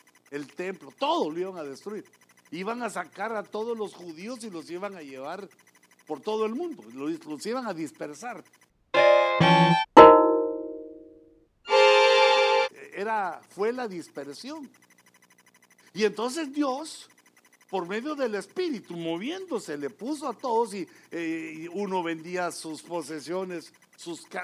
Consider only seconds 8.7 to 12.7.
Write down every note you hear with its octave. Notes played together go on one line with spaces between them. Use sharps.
F4 C5 D5 D#5 G#5
E3 F3 C#4 G5 A5
D#4 E4 F#4 A#4 C5 D#5
G#4 A#4 C5 A5 D6 F6